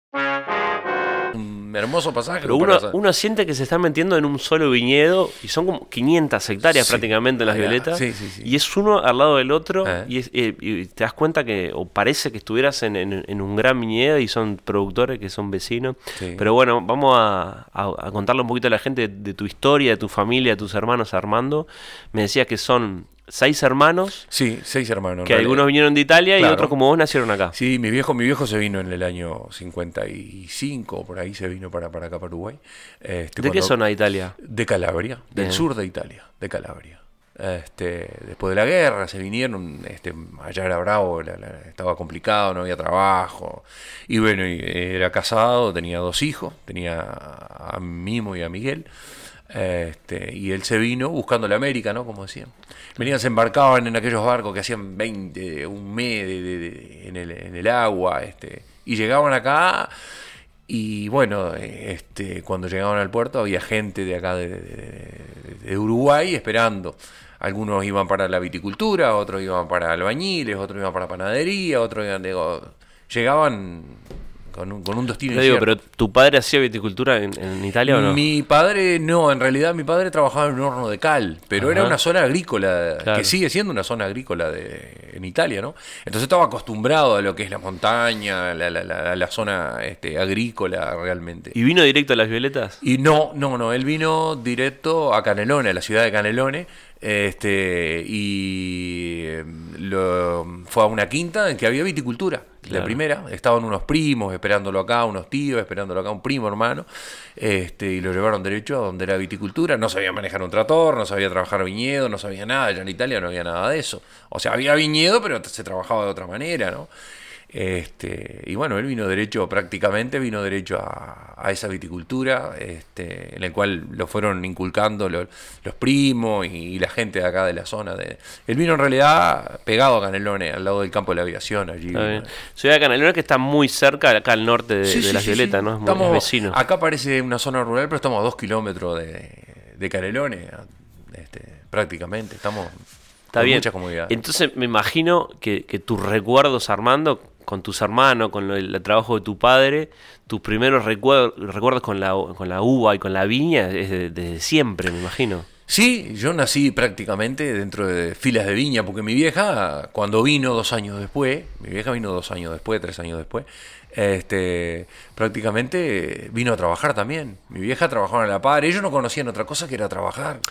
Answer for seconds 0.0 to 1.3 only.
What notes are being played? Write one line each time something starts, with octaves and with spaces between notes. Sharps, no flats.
C#3 C#4
G2 F3 G#3
A1 G2 D3 F4 F#4 C5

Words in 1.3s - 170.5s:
un hermoso pasaje. pero uno, uno siente que se está metiendo en un solo viñedo y son como 500 hectáreas Sí. prácticamente en las violetas. Sí, sí, sí. Y es uno al lado del otro Eh. y, es- eh, y te das cuenta que, o parece que estuvieras en, en- en un gran viñedo y son productores que son vecinos. Pero bueno, vamos a, a- a contarle un poquito a la gente de, de tu historia, de tu familia, de tus hermanos Armando. Me decías que son seis hermanos, Sí, seis hermanos. que algunos vinieron de Italia y otros como vos nacieron acá. Sí, mi viejo, mi viejo se vino en el año 55, por ahí se vino para, para acá, para Uruguay. Este, ¿De qué zona de Italia? De Calabria, del sur de Italia, de Calabria. Este, después de la guerra se vinieron, este, allá era bravo, la- la- estaba complicado, no había trabajo. Y bueno, y era casado, tenía dos hijos, tenía a Mimo y a Miguel. Este, y él se vino buscando la América, ¿no? Como decían. Venían, se embarcaban en aquellos barcos que hacían 20, un mes de- de- de- en, el, en el agua, este, y llegaban acá y bueno, este, cuando llegaban al puerto había gente de acá de Uruguay esperando. Algunos iban para la viticultura, otros iban para albañiles, otros iban para panadería, otros iban, digo, llegaban con un, con un destino digo, pero ¿tu padre hacía viticultura en, en Italia o no? Mi padre no, en realidad mi padre trabajaba en un horno de cal, pero era una zona agrícola, Claro. que sigue siendo una zona agrícola de, en Italia, ¿no? Entonces estaba acostumbrado a lo que es la montaña, la, la- la- la zona este, agrícola realmente. ¿Y vino directo a las violetas? Y no, no, no, él vino directo a Canelones, a la ciudad de Canelones, Este, y eh, lo- fue a una quinta en que había viticultura. Claro. La primera, estaban unos primos esperándolo acá, unos tíos esperándolo acá, un primo hermano, este, y lo llevaron derecho a donde era viticultura. No sabía manejar un trator, no sabía trabajar viñedo, no sabía nada. Ya en Italia no había nada de eso. O sea, había viñedo, pero se trabajaba de otra manera, ¿no? Este, y bueno, él vino derecho, prácticamente vino derecho a, a esa viticultura, este, en el cual lo fueron inculcando lo- los primos y, y la gente de acá de la zona. De, él vino en realidad pegado a Canelones, al lado del campo de la aviación, allí. Ciudad de Canelones que está muy cerca, acá al norte de, Sí, de sí, Las sí. Violetas, ¿no? Es muy- Estamos- es vecino. Acá parece una zona rural, pero estamos a dos kilómetros de, de Canelones, este, prácticamente. Estamos Está con bien. mucha comodidad. Entonces me imagino que, que tus recuerdos, Armando, con tus hermanos, con el, trabajo de tu padre, tus primeros recuer- recuerdos con la, con la uva y con la viña es de- desde siempre, me imagino. Sí, yo nací prácticamente dentro de filas de viña, porque mi vieja, cuando vino dos años después, mi vieja vino dos años después, tres años después, este, prácticamente vino a trabajar también. Mi vieja trabajaba en la par, ellos no conocían otra cosa que era trabajar.